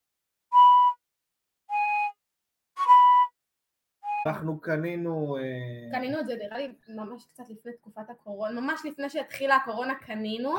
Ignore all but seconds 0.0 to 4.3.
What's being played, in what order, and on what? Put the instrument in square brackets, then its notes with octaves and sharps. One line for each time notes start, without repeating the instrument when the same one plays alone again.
[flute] B5
G#5
C#6
B5
G#5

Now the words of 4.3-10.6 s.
אנחנו קנינו... אה, קנינו את זה, נראה לי, ממש קצת לפני תקופת הקורונה, ממש לפני שהתחילה הקורונה קנינו.